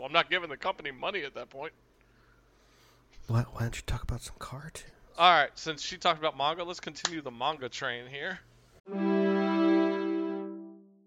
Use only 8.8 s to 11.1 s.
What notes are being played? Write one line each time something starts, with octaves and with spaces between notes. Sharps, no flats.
G3 E4